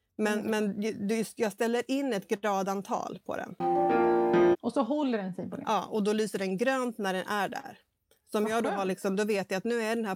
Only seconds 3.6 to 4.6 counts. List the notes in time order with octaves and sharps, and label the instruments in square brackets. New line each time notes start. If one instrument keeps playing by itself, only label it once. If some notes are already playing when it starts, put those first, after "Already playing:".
Already playing: [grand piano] F3 [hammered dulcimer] C4
[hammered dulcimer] D4
[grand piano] A#3 F4
[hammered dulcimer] E4
[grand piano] F3 [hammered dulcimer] E4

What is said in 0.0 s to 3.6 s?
Men, men du, jag ställer in ett gradantal på den.